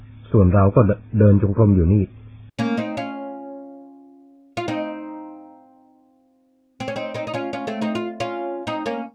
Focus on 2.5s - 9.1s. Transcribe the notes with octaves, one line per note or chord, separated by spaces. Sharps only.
A#3 C#4
C4 D#4
C#4 F4
F4
C4 D#4
C4
C#4
C4 D#4
C4 D#4
D#4
C#4 F4
C#4 F4
A3 C4
C4 D#4
F4
C#4 F4
C4 D#4
A#3 C#4